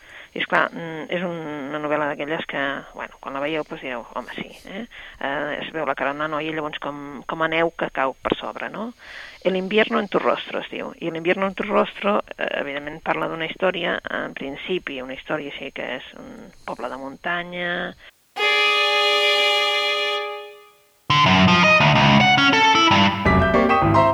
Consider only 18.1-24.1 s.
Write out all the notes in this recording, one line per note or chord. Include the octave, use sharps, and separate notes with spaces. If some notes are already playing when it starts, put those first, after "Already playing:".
G#4 D5
D3
F#2
F3
D#5
D2
C#2
F#5
C#4
A4
E4
G2
F1 F#2 D6 B6
E5 G6
A#3 C4 G4 D5 C#6
G5 C#6 D#6 B6 E7
G#1 E3
C5 E5 A#5 C6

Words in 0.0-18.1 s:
i esclar, mm, és una novel·la d'aquelles que, bueno, quan la veieu doncs direu, home, sí, eh? eh es veu la cara d'una noia i llavors com, com a neu que cau per sobre, no? El invierno en tu rostro, es diu. I l'invierno en tu rostro, eh, evidentment, parla d'una història, en principi, una història així que és un poble de muntanya,